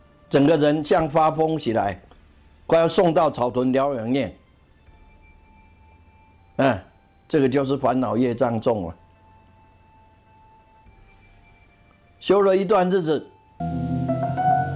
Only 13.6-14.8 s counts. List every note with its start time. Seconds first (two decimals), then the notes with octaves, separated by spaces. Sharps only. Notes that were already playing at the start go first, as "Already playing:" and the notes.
Already playing: E2 F5
13.71 C3
13.89 C3
14.09 C3 E5
14.23 F5
14.28 F#1
14.37 F#5
14.47 F#1 F5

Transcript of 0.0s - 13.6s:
整个人像发疯起来，快要送到草屯疗养院。嗯，这个就是烦恼业障重了。修了一段日子，